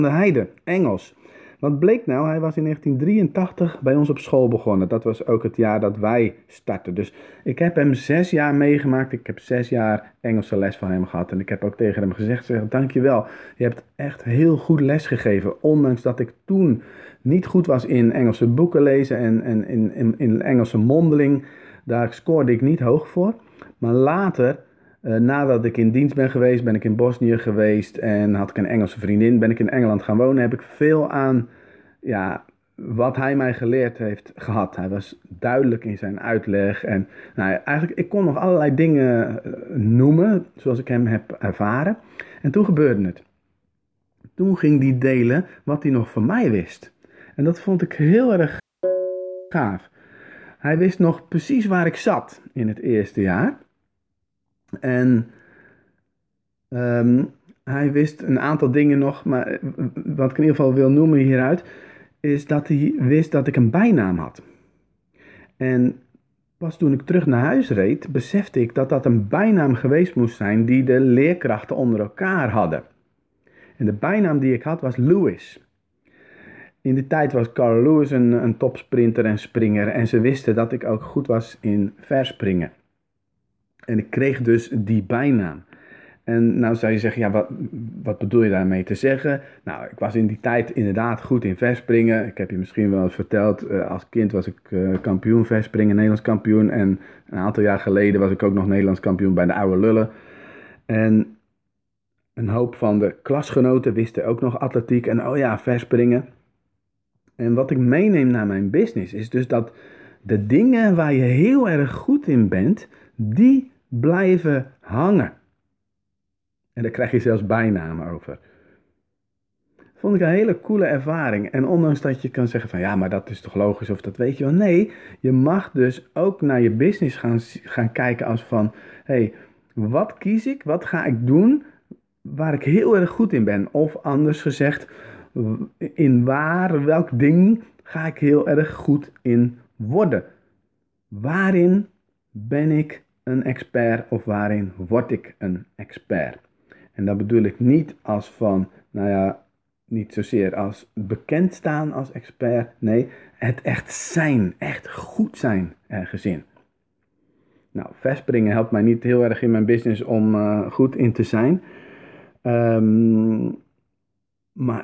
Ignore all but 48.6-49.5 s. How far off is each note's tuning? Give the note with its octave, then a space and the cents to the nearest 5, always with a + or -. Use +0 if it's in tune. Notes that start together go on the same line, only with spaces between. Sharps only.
F#4 -5 C#5 +0